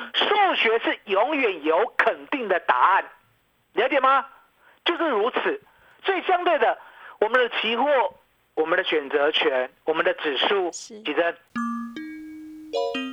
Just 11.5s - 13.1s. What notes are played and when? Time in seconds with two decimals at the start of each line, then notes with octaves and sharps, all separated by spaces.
11.56 A#3 D6
11.96 D#4
12.73 A#4 C#5 F5 B5
12.94 C4 D#6 D#7 F7 G7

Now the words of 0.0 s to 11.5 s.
数学是永远有肯定的答案，了解吗？就是如此。所以相对的，我们的期货、我们的选择权、我们的指数，是其实